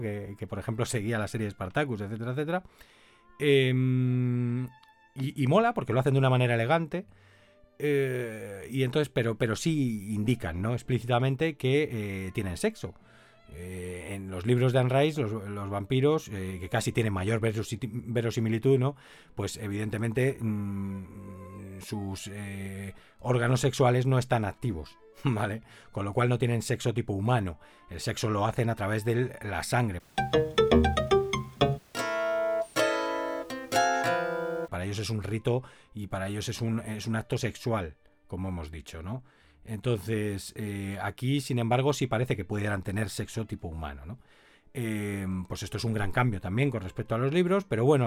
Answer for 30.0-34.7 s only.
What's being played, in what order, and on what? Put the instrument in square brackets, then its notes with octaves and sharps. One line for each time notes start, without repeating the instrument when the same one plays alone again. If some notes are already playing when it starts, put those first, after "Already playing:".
[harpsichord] G5
D#3
A4
D#2
G5
D#5
G4
C6
C#3
[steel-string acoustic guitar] A3 E4 A#4
C#4 E4 A4 B4 C#5 D#5
C4
C4 F#4 A4 F5 G#5
E3 F3 B4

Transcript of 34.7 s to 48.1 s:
Para ellos es un rito y para ellos es un, es un acto sexual, como hemos dicho, ¿no? Entonces, aquí, sin embargo, sí parece que pudieran tener sexo tipo humano, ¿no? Eh, pues esto es un gran cambio también con respecto a los libros, pero bueno,